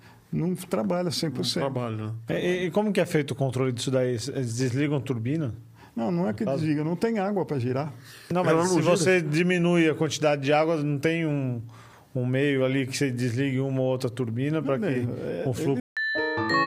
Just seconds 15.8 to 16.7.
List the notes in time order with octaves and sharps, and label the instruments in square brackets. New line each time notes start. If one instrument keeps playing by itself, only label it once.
[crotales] A6
[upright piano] D#4 A4 A#4
A2 A5 D6
[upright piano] C#3 E3 C#4 [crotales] C#6 A#6